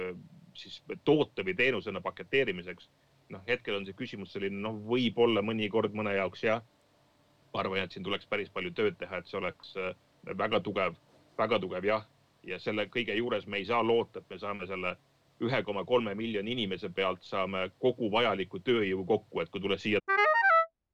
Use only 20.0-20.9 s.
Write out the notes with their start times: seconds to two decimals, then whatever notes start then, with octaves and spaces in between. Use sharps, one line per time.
20.09 G4
20.17 G#4
20.25 D#5
20.34 A#5
20.43 G5
20.50 E5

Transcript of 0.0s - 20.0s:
siis toote või teenusena paketeerimiseks. noh, hetkel on see küsimus selline, noh, võib-olla mõnikord mõne jaoks jah. ma arvan, et siin tuleks päris palju tööd teha, et see oleks eh, väga tugev, väga tugev jah. ja selle kõige juures me ei saa loota, et me saame selle ühe koma kolme miljoni inimese pealt saame kogu vajaliku tööjõu kokku, et kui tule siia